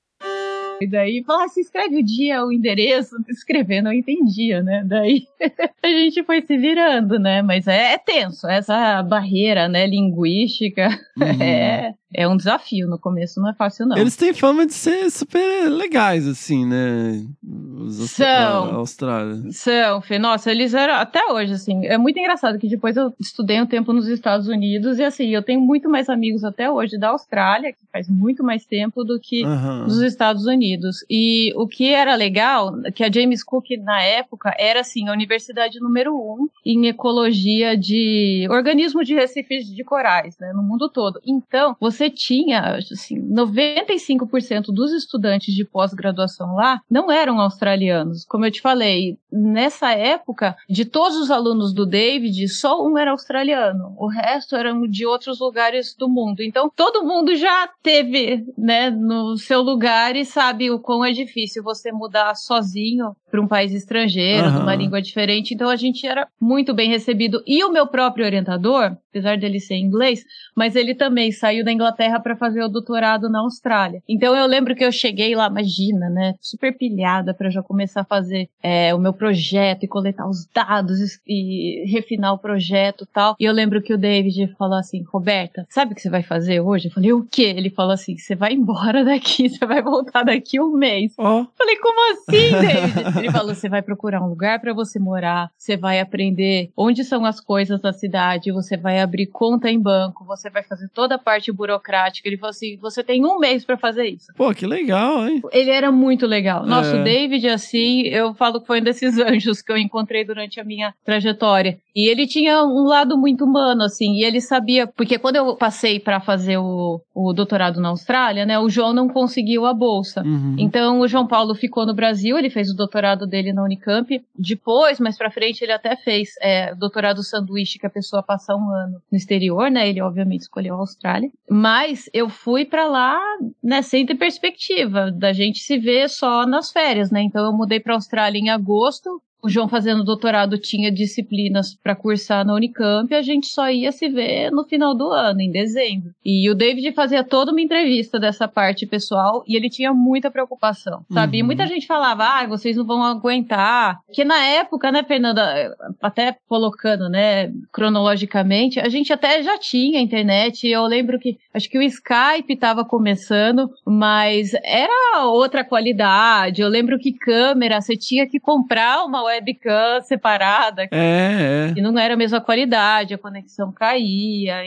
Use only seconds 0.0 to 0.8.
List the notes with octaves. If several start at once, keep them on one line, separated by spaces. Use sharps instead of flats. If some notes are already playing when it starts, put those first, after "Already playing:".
G4 D5